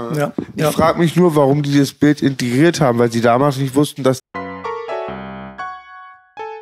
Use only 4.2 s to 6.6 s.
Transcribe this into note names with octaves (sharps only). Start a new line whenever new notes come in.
F#2 B4 F5 C6 B6
A4 A#4 A#5 C#6 D6
F#4 A4 C#5 D5 E5 G#5
C2
F#5 C#6 F#6 G#6
A4 G#5